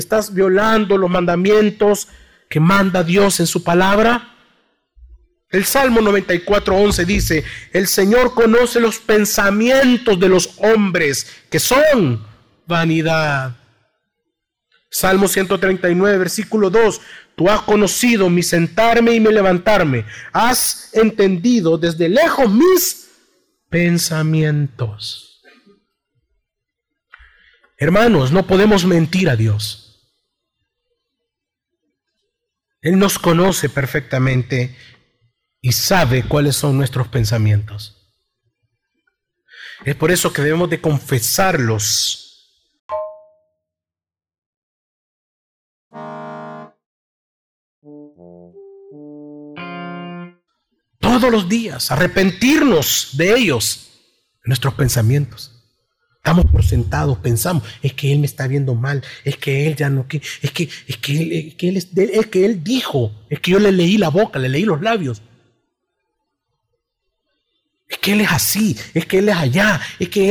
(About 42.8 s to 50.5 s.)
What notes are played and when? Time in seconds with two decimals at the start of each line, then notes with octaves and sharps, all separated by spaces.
42.89 D#5 A5 C6
45.93 D#3 G#3 A#3
47.84 D3
48.16 F2
48.54 G4
48.92 D3
49.57 C#3 F3 F4